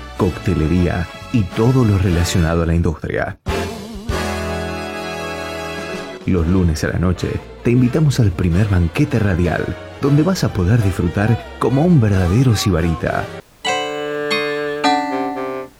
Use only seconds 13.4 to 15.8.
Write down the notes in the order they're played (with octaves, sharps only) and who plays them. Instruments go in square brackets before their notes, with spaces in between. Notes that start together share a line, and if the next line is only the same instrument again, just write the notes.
[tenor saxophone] D3 [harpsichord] C5 F#5 B5
[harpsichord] C6 C#6 D#6
[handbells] C#4 F#5 B6 [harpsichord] D4
[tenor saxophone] C3
C3